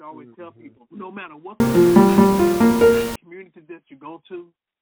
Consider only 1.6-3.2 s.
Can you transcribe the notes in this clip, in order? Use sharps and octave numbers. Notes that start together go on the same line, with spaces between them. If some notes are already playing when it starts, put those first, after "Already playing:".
Already playing: C3 A#3
F3
G3
G3
F4
A#3
A#4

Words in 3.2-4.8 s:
community that you go to,